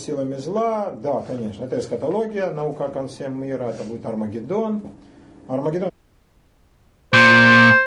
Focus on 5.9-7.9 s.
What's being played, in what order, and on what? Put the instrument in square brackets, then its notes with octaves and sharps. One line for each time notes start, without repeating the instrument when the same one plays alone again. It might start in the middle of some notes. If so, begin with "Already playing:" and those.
[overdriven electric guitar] A#2 [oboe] C5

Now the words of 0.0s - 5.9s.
силами зла? Да, конечно. Это эскатология, наука о конце мира, это будет Армагеддон. Армагеддон